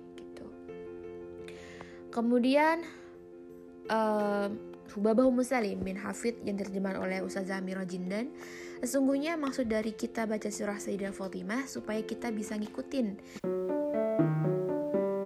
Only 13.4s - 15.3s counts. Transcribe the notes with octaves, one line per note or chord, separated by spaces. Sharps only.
F#3
D4
A3
D#3
F#3
D4
G3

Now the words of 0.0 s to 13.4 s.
gitu. Kemudian uh, Hubabah Musalim bin Hafid yang diterjemahkan oleh Ustazah Miro Jindan Sesungguhnya maksud dari kita baca surah Sayyidah Fatimah supaya kita bisa ngikutin